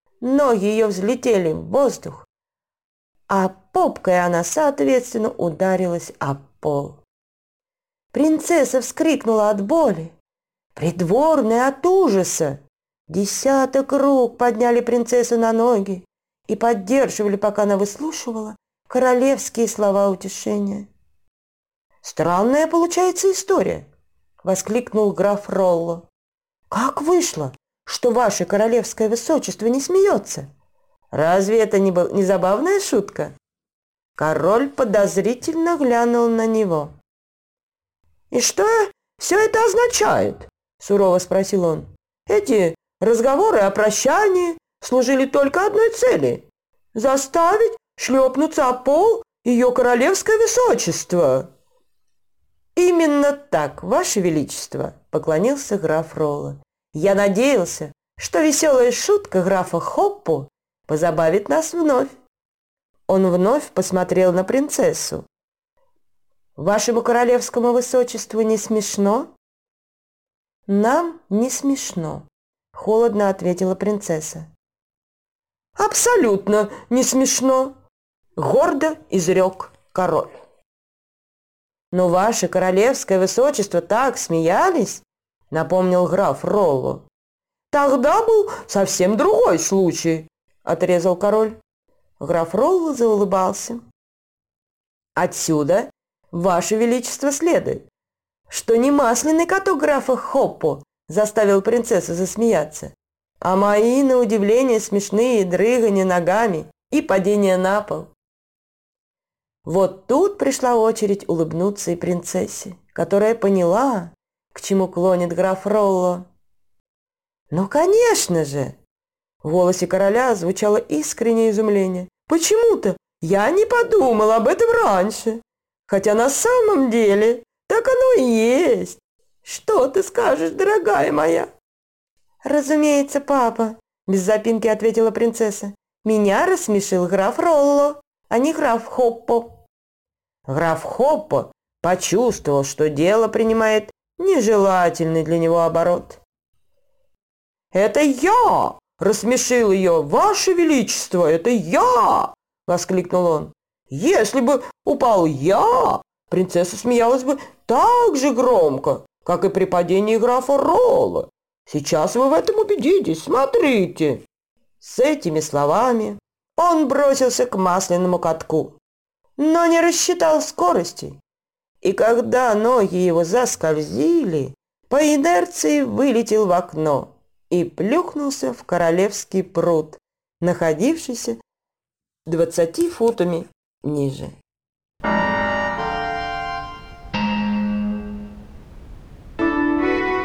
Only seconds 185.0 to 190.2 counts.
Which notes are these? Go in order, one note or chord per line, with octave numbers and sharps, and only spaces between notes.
B1 F2 G#2 D5 A#5
D3 F5 G5 C6
G#3 C5 A5 A#5
D4 E4 A4
F#4 B4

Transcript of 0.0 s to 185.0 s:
Ноги ее взлетели в воздух, а попкой она, соответственно, ударилась о пол. Принцесса вскрикнула от боли, придворная от ужаса. Десяток рук подняли принцессу на ноги и поддерживали, пока она выслушивала королевские слова утешения. «Странная получается история»,— воскликнул граф Ролло. «Как вышло, что ваше королевское высочество не смеется? Разве это не, не забавная шутка?» Король подозрительно глянул на него. «И что все это означает?»– сурово спросил он. «Эти разговоры о прощании служили только одной цели– заставить шлепнуться о пол ее королевское высочество». «Именно так, ваше величество»,– поклонился граф Ролла. «Я надеялся, что веселая шутка графа Хоппу позабавит нас вновь». Он вновь посмотрел на принцессу. «Вашему королевскому высочеству не смешно?» «Нам не смешно»,– холодно ответила принцесса. «Абсолютно не смешно»,– гордо изрек король. «Но ваше королевское высочество так смеялись»,– напомнил граф Ролло. «Тогда был совсем другой случай»,– отрезал король. Граф Ролло заулыбался. «Отсюда, ваше величество, следует, что не масляный каток графа Хоппо заставил принцессу засмеяться, а мои, на удивление, смешные дрыгания ногами и падение на пол. Вот тут пришла очередь улыбнуться и принцессе, которая поняла, к чему клонит граф Ролло. «Ну, конечно же!» В голосе короля звучало искреннее изумление. «Почему-то я не подумал об этом раньше, хотя на самом деле так оно и есть. Что ты скажешь, дорогая моя?» «Разумеется, папа»,– без запинки ответила принцесса. «Меня рассмешил граф Ролло, а не граф Хоппо». Граф Хоппо почувствовал, что дело принимает нежелательный для него оборот. «Это я!»– рассмешил ее. «Ваше Величество, это я!»– воскликнул он. «Если бы упал я, принцесса смеялась бы так же громко, как и при падении графа Ролла. Сейчас вы в этом убедитесь, смотрите!» С этими словами он бросился к масляному катку но не рассчитал скорости. И когда ноги его заскользили, по инерции вылетел в окно и плюхнулся в королевский пруд, находившийся двадцати футами ниже.